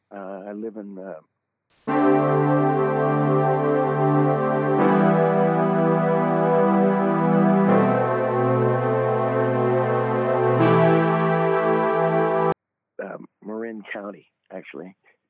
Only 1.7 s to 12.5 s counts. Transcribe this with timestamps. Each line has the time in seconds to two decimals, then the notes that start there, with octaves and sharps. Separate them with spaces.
1.87 D3 A3 C4 G4
4.77 E3 G3 B3 E4
7.67 B2 A3 C4
10.59 E3 A3 E4 G4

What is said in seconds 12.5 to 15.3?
uh, Marin County, actually.